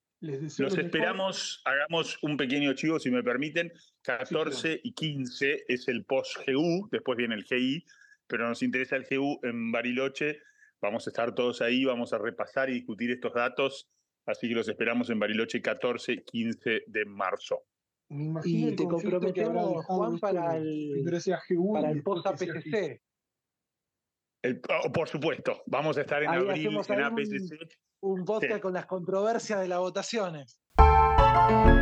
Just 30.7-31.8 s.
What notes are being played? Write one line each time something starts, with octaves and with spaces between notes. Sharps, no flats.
D2 A4 G5 C6
B2 C#5 A5 B5
F5 C6
A3
D1 A#2 D#3 C#4 G#6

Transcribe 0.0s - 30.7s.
les deseo. Los mejor. esperamos, hagamos un pequeño chivo, si me permiten. 14 y 15 es el post-GU, después viene el GI, pero nos interesa el GU en Bariloche. Vamos a estar todos ahí, vamos a repasar y discutir estos datos. Así que los esperamos en Bariloche 14 y 15 de marzo. Me imagino Y te conflicto que habrá Juan, para el- Para el post. APCC. El- oh, por supuesto, vamos a estar en Ahí abril en ahí un- APCC. Un podcast Sí. con las controversias de las votaciones.